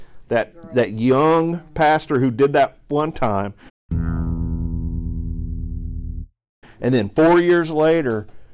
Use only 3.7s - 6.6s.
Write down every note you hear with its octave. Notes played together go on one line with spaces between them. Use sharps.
D1 A#1 E2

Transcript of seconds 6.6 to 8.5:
and then 4 years later